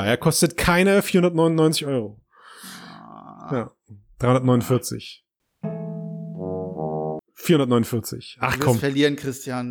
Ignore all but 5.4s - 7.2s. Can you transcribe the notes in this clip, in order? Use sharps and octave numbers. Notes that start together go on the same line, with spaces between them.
E3 G#3 A3
F#2
D#2